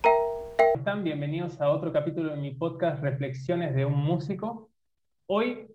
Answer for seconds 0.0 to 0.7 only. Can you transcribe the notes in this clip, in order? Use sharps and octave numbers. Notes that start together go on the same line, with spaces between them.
A#4 E5 G5 A#5
A#4 E5 G5